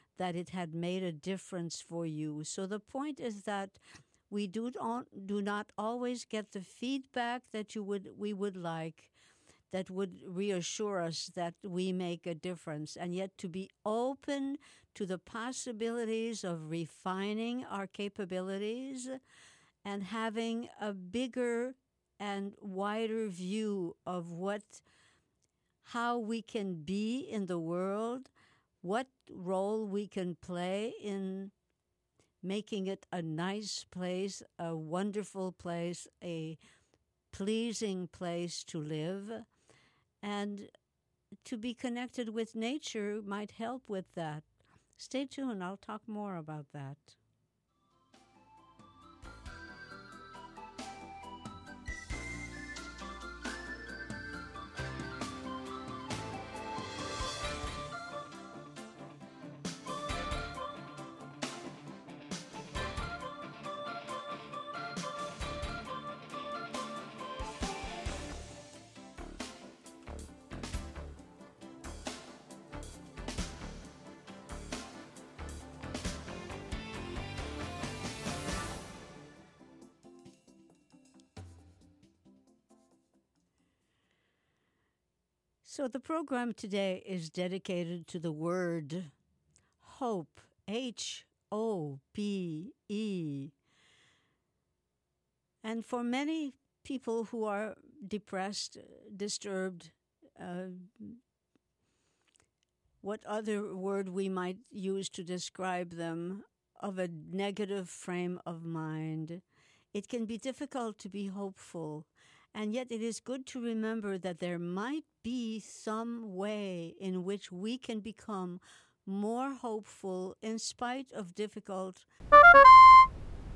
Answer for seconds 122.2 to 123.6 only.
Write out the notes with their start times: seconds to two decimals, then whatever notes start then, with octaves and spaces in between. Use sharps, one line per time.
122.32 D5
122.43 F5
122.54 C#5
122.65 C6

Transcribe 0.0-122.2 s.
that it had made a difference for you. So the point is that we do not, do not always get the feedback that you would we would like that would reassure us that we make a difference. And yet to be open to the possibilities of refining our capabilities and having a bigger and wider view of what how we can be in the world, what role we can play in making it a nice place, a wonderful place, a pleasing place to live. And to be connected with nature might help with that. Stay tuned, I'll talk more about that. The program today is dedicated to the word hope, H O P E. And for many people who are depressed, disturbed, uh, what other word we might use to describe them, of a negative frame of mind, it can be difficult to be hopeful. And yet, it is good to remember that there might be some way in which we can become more hopeful in spite of difficult